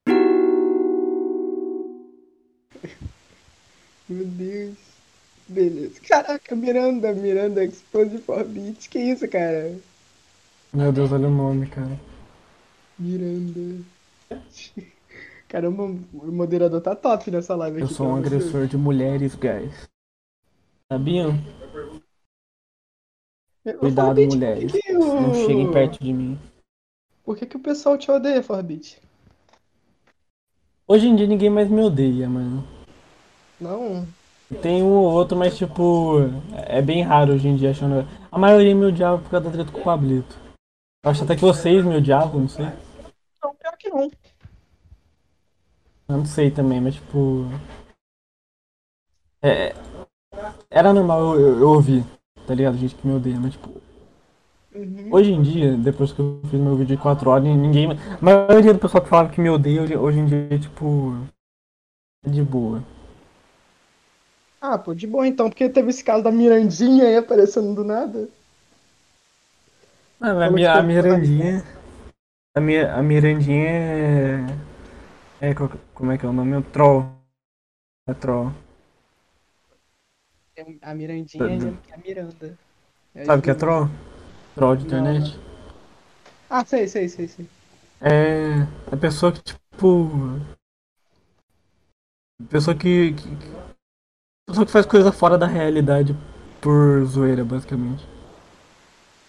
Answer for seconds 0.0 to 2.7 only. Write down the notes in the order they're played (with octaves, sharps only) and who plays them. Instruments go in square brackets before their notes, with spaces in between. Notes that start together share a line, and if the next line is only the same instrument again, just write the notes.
[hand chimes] B3 D#4 E4 F#4 G4 F#5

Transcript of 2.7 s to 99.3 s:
Meu Deus. Beleza. Caraca, Miranda, Miranda Expose for Beats. Que isso, cara? Meu Deus, olha o nome, cara. Miranda. Caramba, o moderador tá top nessa live Eu aqui. sou um você. agressor de mulheres, guys. Sabiam? Cuidado, Forbit, mulheres. Que, que Não o... cheguem perto de mim. Por que, que o pessoal te odeia, Forbit? Hoje em dia ninguém mais me odeia, mano. Não. Tem um ou outro, mas tipo. É bem raro hoje em dia achando. A maioria me odiava por causa da treta com o Pablito. Eu acho até que vocês me odiavam, não sei. Não, pior que não. Eu não sei também, mas tipo. É. Era normal eu, eu, eu ouvir, tá ligado? Gente que me odeia, mas tipo. Uhum. Hoje em dia, depois que eu fiz meu vídeo de 4 horas, ninguém. A maioria do pessoal que falava que me odeia hoje, hoje em dia, tipo. É de boa. Ah, pô, de boa então, porque teve esse caso da Mirandinha aí aparecendo do nada. Ah, a, Mi- a? Mirandinha. A, Mi- a Mirandinha é. É, qual- como é que é o nome? É o Troll. É Troll. É A Mirandinha é a Miranda. Sabe o que é Troll? Troll de internet. Ah, sei, sei, sei, sei. É. A pessoa que, tipo. Pessoa que. que pessoa que faz coisa fora da realidade por zoeira, basicamente.